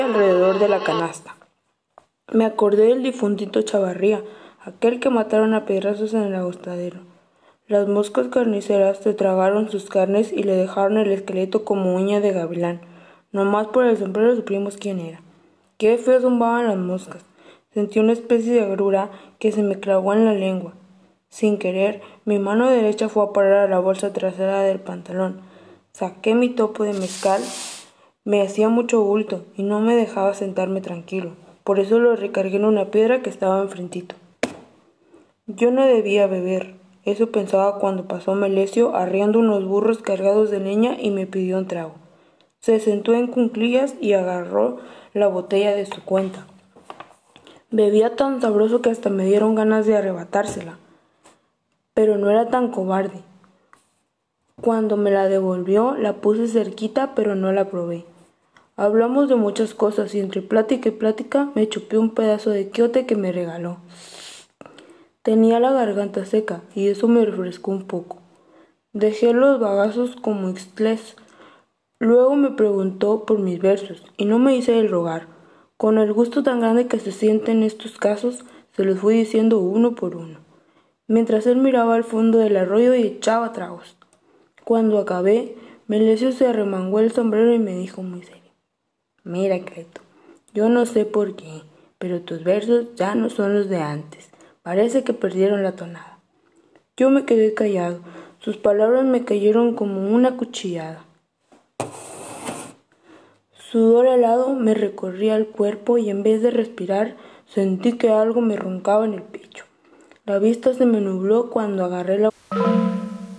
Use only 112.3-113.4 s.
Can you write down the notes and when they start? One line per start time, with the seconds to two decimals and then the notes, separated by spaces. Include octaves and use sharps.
112.52 G3
112.56 A#4
112.60 F#3
112.65 A3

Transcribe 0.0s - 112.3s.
alrededor de la canasta. Me acordé del difuntito Chavarría, aquel que mataron a pedrazos en el agostadero. Las moscas carniceras se tragaron sus carnes y le dejaron el esqueleto como uña de gavilán. Nomás por el sombrero supimos quién era. Qué feo zumbaban las moscas. Sentí una especie de agrura que se me clavó en la lengua. Sin querer, mi mano derecha fue a parar a la bolsa trasera del pantalón. Saqué mi topo de mezcal. Me hacía mucho bulto y no me dejaba sentarme tranquilo. Por eso lo recargué en una piedra que estaba enfrentito. Yo no debía beber. Eso pensaba cuando pasó Melesio arriando unos burros cargados de leña y me pidió un trago. Se sentó en cunclillas y agarró la botella de su cuenta. Bebía tan sabroso que hasta me dieron ganas de arrebatársela. Pero no era tan cobarde. Cuando me la devolvió, la puse cerquita, pero no la probé. Hablamos de muchas cosas y entre plática y plática me chupé un pedazo de quiote que me regaló. Tenía la garganta seca y eso me refrescó un poco. Dejé los bagazos como extlés. Luego me preguntó por mis versos y no me hice el rogar. Con el gusto tan grande que se siente en estos casos, se los fui diciendo uno por uno, mientras él miraba al fondo del arroyo y echaba tragos. Cuando acabé, Melesio se arremangó el sombrero y me dijo muy serio. Mira, Creto, yo no sé por qué, pero tus versos ya no son los de antes. Parece que perdieron la tonada. Yo me quedé callado. Sus palabras me cayeron como una cuchillada. Sudor helado me recorría el cuerpo y en vez de respirar sentí que algo me roncaba en el pecho. La vista se me nubló cuando agarré la